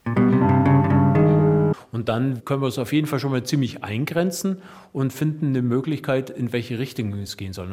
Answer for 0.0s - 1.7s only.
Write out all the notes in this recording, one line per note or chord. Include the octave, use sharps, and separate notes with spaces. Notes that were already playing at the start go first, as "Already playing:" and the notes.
A#2
B2 G3
C3
G2
C3
G2 C#3
D3
G2 C#3
D#3 G#3
G#3